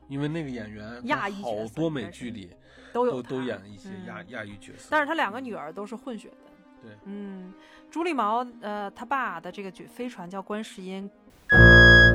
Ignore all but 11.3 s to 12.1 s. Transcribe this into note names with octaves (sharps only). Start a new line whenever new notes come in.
A#1 G#6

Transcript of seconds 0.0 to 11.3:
因为那个演员亚裔好多美剧里都有都演一些亚亚裔角色，但是他两个女儿都是混血的。对，嗯，朱立毛，呃，他爸的这个飞船叫观世音，